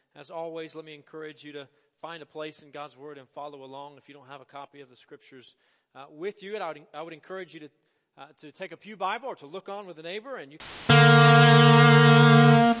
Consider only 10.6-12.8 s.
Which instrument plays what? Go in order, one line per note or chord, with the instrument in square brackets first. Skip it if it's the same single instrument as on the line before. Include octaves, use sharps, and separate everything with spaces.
[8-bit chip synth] D3 [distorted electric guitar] A#3